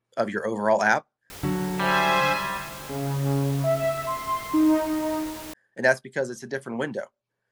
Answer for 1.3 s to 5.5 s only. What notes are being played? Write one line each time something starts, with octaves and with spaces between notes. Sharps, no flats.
D3 F#3
G3 C5 E5 G#5
C#3
E5
C6
D#4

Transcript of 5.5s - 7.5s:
And that's because it's a different window.